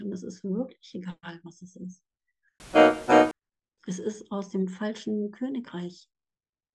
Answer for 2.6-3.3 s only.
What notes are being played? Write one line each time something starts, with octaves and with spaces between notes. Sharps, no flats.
B2 F#3 A#3 D#4
B2 F#3 A#3 D#4